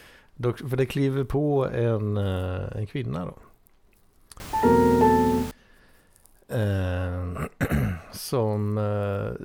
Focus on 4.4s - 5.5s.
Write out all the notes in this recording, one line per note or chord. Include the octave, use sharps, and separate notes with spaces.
A5
E2 B2 F#3 A3 C4 A#4 A#5
A4 A5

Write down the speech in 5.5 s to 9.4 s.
Eh, som